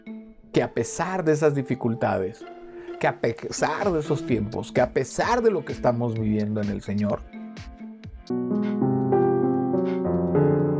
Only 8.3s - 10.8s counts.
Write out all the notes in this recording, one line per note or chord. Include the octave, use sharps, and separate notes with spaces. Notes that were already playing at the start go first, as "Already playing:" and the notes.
Already playing: B2 F#3 F#4
G#3
C3
F3 G4
C4
F#3
F2
D3 G#4